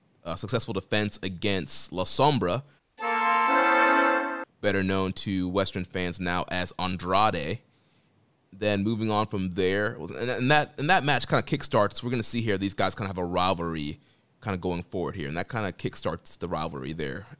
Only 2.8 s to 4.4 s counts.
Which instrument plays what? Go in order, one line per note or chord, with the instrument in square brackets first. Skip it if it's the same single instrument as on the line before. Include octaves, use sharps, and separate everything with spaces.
[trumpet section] A#3 C6 [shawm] A4 [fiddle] A5
[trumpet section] B3 E4 [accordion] C#4 C5